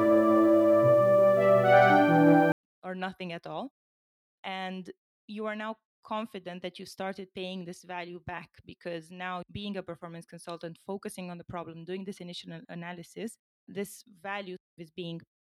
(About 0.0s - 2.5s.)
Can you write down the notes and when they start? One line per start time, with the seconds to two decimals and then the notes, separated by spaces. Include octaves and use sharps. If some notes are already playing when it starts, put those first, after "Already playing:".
Already playing: A2 E4 D5
0.11 A2
0.28 A2
0.47 A2
0.64 A2
0.82 B2
0.99 G3
1.18 G3
1.36 B2 E5
1.54 B2
1.63 F#5
1.71 G3 G5
1.80 F#5
1.89 D4 G5
2.07 E3
2.26 E3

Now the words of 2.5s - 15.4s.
or nothing at all and you are now confident that you started paying this value back because now being a performance consultant focusing on the problem doing this initial analysis this value is being